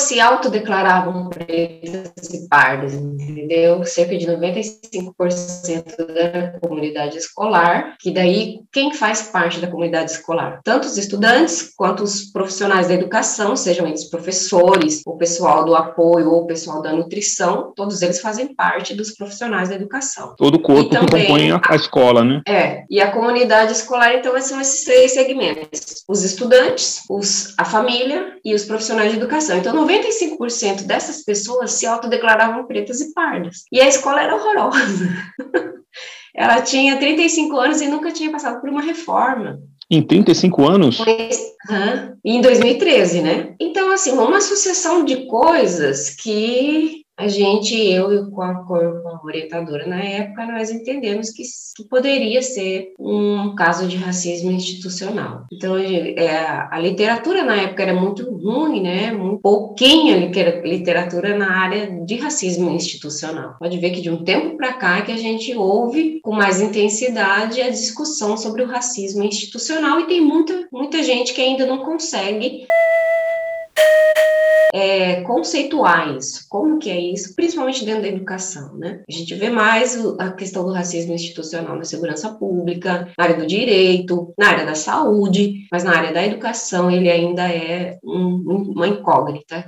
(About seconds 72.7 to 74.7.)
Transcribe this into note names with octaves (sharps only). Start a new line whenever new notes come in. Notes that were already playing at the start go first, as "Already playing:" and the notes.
Already playing: E5
D#5
D#5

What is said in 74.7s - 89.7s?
é, conceituar isso. Como que é isso? Principalmente dentro da educação, né? A gente vê mais a questão do racismo institucional na segurança pública, na área do direito, na área da saúde, mas na área da educação ele ainda é um, uma incógnita